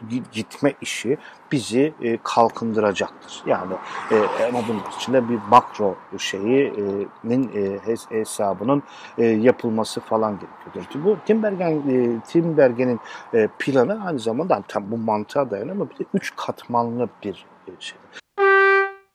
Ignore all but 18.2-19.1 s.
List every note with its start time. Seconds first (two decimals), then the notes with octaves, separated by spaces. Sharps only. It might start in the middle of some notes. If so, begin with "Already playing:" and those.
18.38 G4